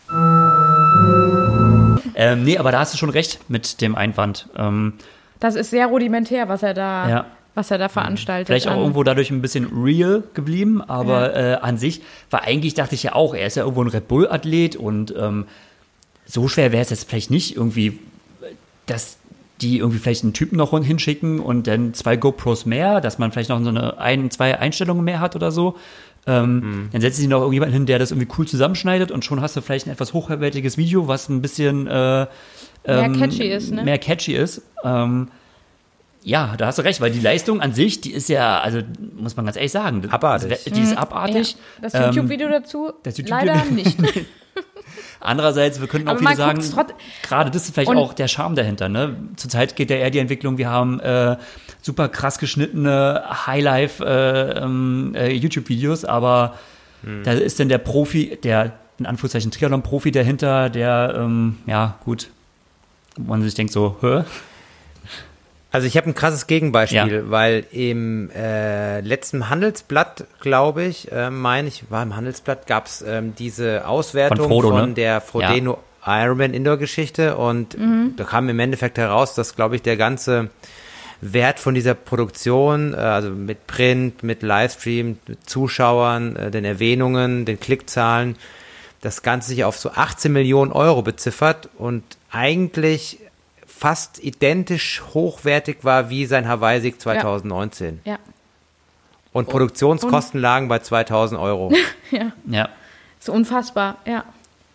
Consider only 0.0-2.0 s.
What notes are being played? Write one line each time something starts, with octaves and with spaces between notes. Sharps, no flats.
E3 E6
D#3
G#2 F3 F#3
A1 D2 B2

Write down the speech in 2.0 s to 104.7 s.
ähm, nee, aber da hast du schon recht mit dem Einwand. Ähm, das ist sehr rudimentär, was er da, ja. was er da veranstaltet. Vielleicht auch irgendwo dadurch ein bisschen real geblieben, aber ja. äh, an sich war eigentlich, dachte ich ja auch, er ist ja irgendwo ein Red Bull-Athlet und ähm, so schwer wäre es jetzt vielleicht nicht irgendwie, dass die irgendwie vielleicht einen Typen noch hinschicken und dann zwei GoPros mehr, dass man vielleicht noch so eine ein, zwei Einstellungen mehr hat oder so. Ähm, mhm. Dann setzen sie noch irgendjemanden hin, der das irgendwie cool zusammenschneidet und schon hast du vielleicht ein etwas hochwertiges Video, was ein bisschen äh, ähm, mehr catchy ist. Ne? Mehr catchy ist. Ähm, ja, da hast du recht, weil die Leistung an sich, die ist ja, also muss man ganz ehrlich sagen, abartig. die ist mhm. abartig. Ja. Das YouTube-Video dazu das YouTube leider nicht. Andererseits, wir könnten auch wieder sagen, gerade das ist vielleicht auch der Charme dahinter. Ne? Zurzeit geht ja eher die Entwicklung, wir haben äh, super krass geschnittene Highlife äh, ähm, äh, YouTube-Videos, aber hm. da ist dann der Profi, der in Anführungszeichen Triathlon-Profi dahinter, der, ähm, ja, gut, man sich denkt so, hä? Also ich habe ein krasses Gegenbeispiel, ja. weil im äh, letzten Handelsblatt, glaube ich, äh, meine ich, war im Handelsblatt, gab es ähm, diese Auswertung von, Frodo, von ne? der Frodeno ja. Ironman Indoor-Geschichte und mhm. da kam im Endeffekt heraus, dass, glaube ich, der ganze Wert von dieser Produktion, äh, also mit Print, mit Livestream, mit Zuschauern, äh, den Erwähnungen, den Klickzahlen, das Ganze sich auf so 18 Millionen Euro beziffert und eigentlich fast identisch hochwertig war wie sein Hawaii-Sieg 2019. Ja. ja. Und Produktionskosten und, lagen bei 2000 Euro. ja. Ja. So unfassbar, ja.